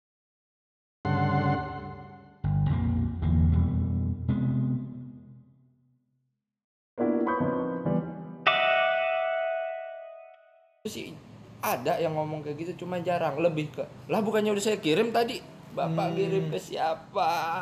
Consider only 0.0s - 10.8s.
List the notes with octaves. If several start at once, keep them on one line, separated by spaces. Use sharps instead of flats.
D2 G2 C#3 A4 F#5 C6
G1
B1 F2 A#2 A#3
G1 E2 E3 A#3
F2 B2 E3 G3
C3 G#3 B3
A#3 B3 D4 E4 F#4
B4 C#5 B5 C#6 D#6 G6
F3 C4 D#4 B4 C#5
E3 G3 B3
D#5 E5 F#5 D6